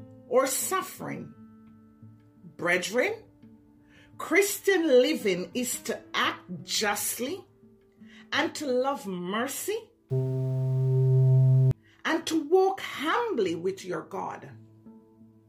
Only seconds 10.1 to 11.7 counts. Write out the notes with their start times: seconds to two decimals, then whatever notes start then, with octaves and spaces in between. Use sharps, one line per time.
10.11 C3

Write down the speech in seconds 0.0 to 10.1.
or suffering. Brethren, Christian living is to act justly and to love mercy